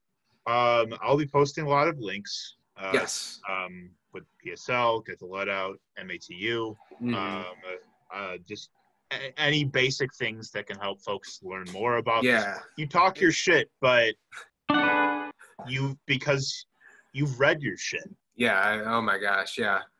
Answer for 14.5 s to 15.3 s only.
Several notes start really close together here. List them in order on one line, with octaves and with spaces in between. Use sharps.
D4 F#5 A4 B4 G#4